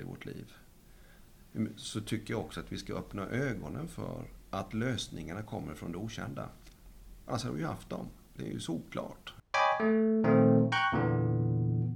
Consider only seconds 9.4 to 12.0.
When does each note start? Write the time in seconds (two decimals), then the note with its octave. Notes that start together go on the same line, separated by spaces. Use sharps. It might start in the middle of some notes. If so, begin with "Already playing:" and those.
9.54 C#5 D#5 G5 G#5 B5 D6
9.80 A3
10.24 A#2 D#3 F3 A3 C4
10.72 G5 A#5 C#6 F#6 G6
10.92 E2 A#2 D3 E3 B3